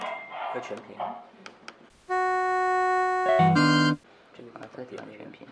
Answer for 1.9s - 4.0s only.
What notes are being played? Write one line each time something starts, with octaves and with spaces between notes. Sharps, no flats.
F#4
C#5 E5
G2 E3 F#5
D#3 B3 D4 C6 F6 G6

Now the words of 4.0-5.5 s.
这地方全屏。